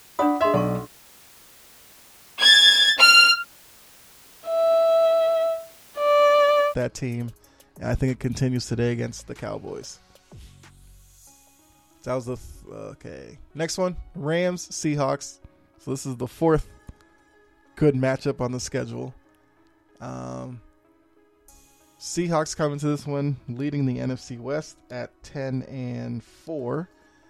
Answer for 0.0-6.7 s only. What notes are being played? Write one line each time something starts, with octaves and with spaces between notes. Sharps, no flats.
D4 F4 D5 F#5 B5 D#6
G#4 D#5 E5 C6
B1 D5 F#5 A5 C#6
G#6 A6
F6
E5
D5